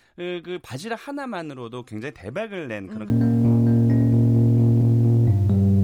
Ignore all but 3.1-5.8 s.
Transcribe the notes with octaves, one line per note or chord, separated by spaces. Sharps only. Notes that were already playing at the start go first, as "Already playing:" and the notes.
Already playing: A#2 A#3 C#4
A#3
A#2
A#3
C#4
A#2
A#2
A#2
A#2
A#2
G2
G3